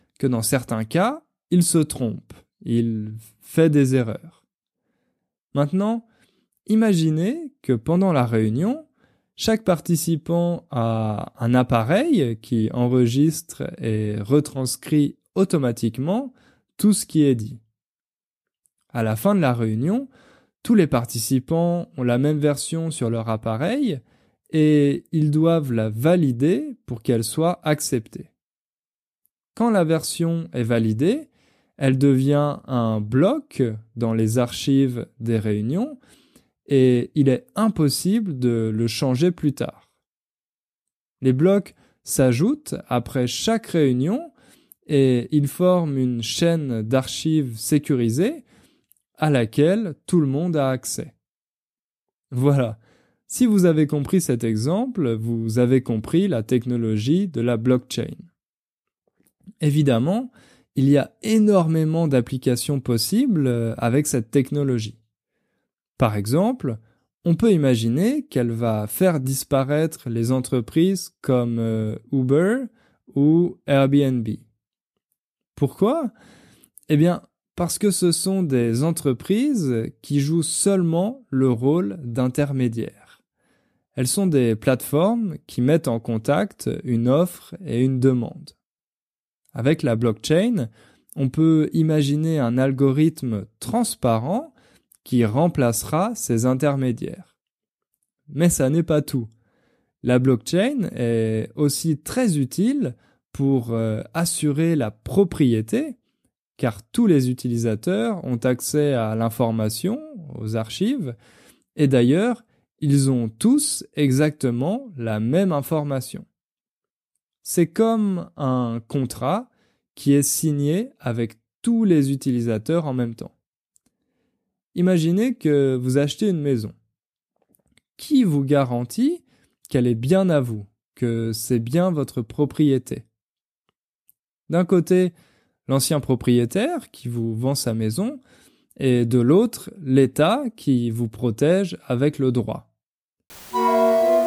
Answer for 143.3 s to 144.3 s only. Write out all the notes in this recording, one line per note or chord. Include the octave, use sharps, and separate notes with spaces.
A#3 F#4 B5
E5
B3 F4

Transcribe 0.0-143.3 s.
que dans certains cas, il se trompe, il fait des erreurs. Maintenant, imaginez que pendant la réunion, chaque participant a un appareil qui enregistre et retranscrit automatiquement tout ce qui est dit. À la fin de la réunion, tous les participants ont la même version sur leur appareil et ils doivent la valider pour qu'elle soit acceptée. Quand la version est validée, elle devient un bloc dans les archives des réunions et il est impossible de le changer plus tard. Les blocs s'ajoutent après chaque réunion et ils forment une chaîne d'archives sécurisée à laquelle tout le monde a accès. Voilà, Si vous avez compris cet exemple, vous avez compris la technologie de la blockchain. Évidemment, il y a énormément d'applications possibles euh, avec cette technologie. Par exemple, on peut imaginer qu'elle va faire disparaître les entreprises comme euh, Uber ou Airbnb. Pourquoi? Eh bien, parce que ce sont des entreprises qui jouent seulement le rôle d'intermédiaire. Elles sont des plateformes qui mettent en contact une offre et une demande. Avec la blockchain, on peut imaginer un algorithme transparent qui remplacera ces intermédiaires. Mais ça n'est pas tout. La blockchain est aussi très utile pour euh, assurer la propriété, car tous les utilisateurs ont accès à l'information, aux archives, et d'ailleurs, ils ont tous exactement la même information. C'est comme un contrat qui est signé avec tous les utilisateurs en même temps. Imaginez que vous achetez une maison. Qui vous garantit qu'elle est bien à vous, que c'est bien votre propriété? D'un côté, l'ancien propriétaire qui vous vend sa maison, et de l'autre, l'État qui vous protège avec le droit.